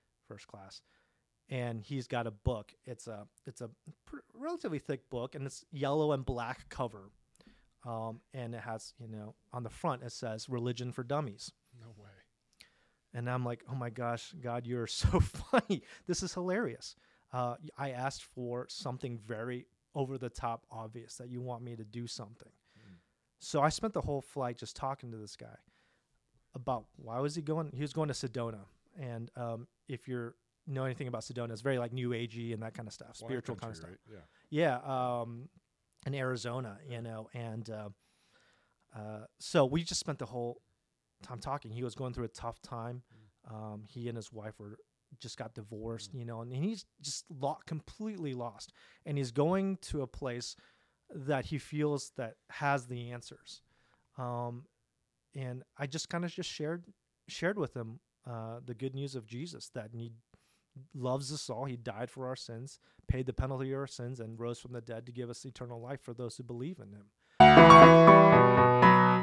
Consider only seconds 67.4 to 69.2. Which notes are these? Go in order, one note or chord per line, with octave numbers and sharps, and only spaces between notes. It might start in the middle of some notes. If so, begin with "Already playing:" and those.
Already playing: D2 F#5
E3
C#6
E3
G3 C#6
B2
B2
F#3 B5